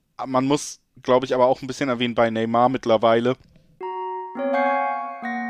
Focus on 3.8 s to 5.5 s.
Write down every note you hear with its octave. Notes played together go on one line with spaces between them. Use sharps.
F#4 A#5
B3 C4 C#5
F5 F#5 G#5 C#6 G6 C7
C#6
A#3 F#5 A#6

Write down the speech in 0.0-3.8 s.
Man muss, glaube ich, aber auch ein bisschen erwähnen bei Neymar mittlerweile